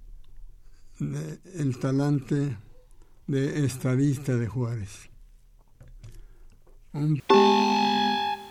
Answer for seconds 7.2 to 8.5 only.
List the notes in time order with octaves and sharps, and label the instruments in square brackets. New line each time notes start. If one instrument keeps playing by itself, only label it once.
[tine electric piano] G#3 B3 [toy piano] G4 [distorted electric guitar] G#5 A5